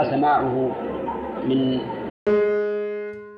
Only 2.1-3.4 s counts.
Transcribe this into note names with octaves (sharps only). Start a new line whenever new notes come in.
G#3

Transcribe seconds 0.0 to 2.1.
سماعه من